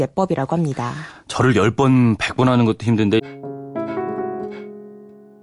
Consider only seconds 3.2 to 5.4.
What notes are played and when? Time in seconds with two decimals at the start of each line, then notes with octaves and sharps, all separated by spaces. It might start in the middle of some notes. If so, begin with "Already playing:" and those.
Already playing: C#3
3.43 C#3
3.75 A2 E4
3.88 E4
3.97 F#4
4.07 G#3
4.18 F#4
4.39 G#3